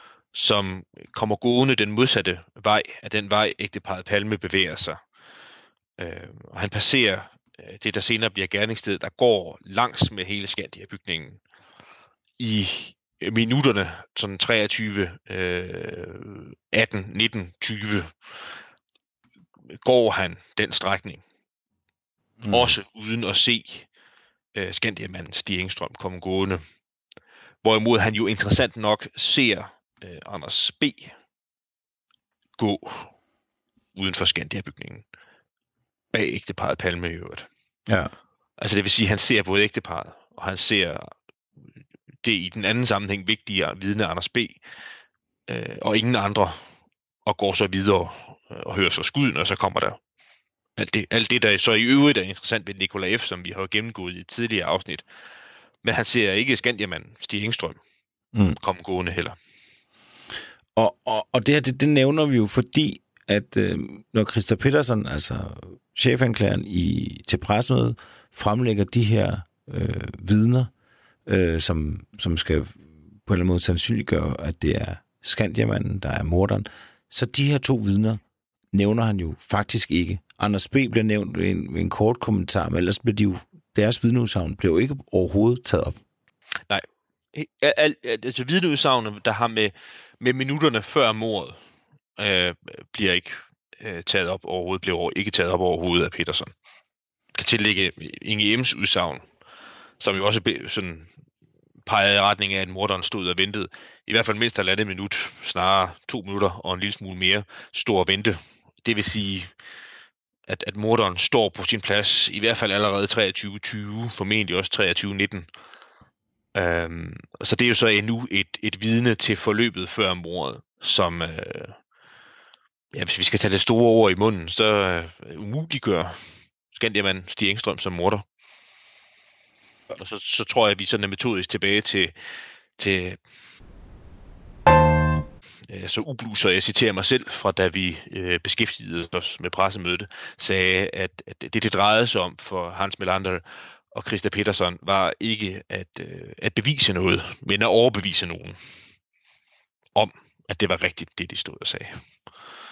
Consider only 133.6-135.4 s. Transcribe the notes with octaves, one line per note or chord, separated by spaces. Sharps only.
D#2 C5 A5